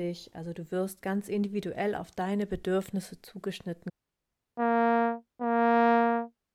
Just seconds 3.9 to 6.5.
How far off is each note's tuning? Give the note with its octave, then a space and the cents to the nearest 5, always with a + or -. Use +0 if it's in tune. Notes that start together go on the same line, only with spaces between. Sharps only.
A#3 -5
A#3 +0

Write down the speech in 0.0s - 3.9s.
dich. Also du wirst ganz individuell auf deine Bedürfnisse zugeschnitten